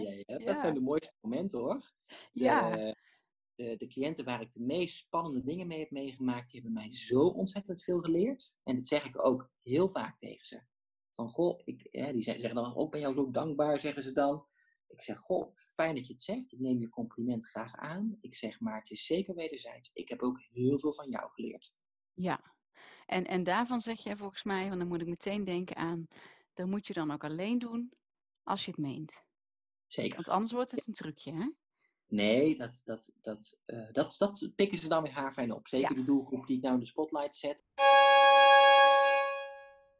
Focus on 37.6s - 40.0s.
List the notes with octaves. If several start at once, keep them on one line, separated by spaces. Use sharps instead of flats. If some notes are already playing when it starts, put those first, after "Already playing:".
C#5 G#5